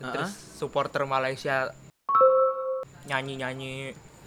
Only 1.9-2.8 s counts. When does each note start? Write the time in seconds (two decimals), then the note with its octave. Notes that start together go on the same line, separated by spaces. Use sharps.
2.09 C#6
2.15 E6
2.21 C5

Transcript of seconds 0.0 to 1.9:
Ah. Terus supporter Malaysia